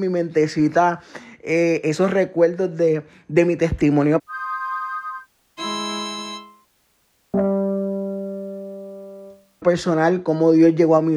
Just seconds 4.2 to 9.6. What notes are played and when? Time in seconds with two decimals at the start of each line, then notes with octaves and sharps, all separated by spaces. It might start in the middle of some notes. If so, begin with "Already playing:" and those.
4.29 C6 D#6 G6
5.58 G#3 E4 C6 E6
7.34 G3 D5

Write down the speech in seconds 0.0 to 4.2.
mi mentecita eh, esos recuerdos de, de, mi testimonio